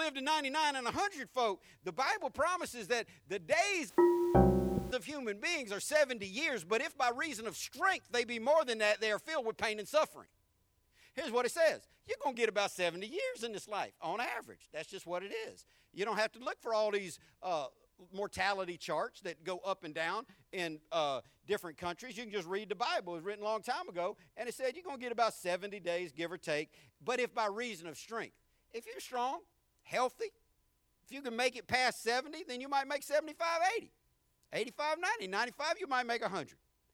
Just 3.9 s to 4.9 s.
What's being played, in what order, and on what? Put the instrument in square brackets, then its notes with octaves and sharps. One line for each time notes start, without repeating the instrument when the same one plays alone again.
[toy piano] F4
[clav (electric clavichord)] C2 F#3 G5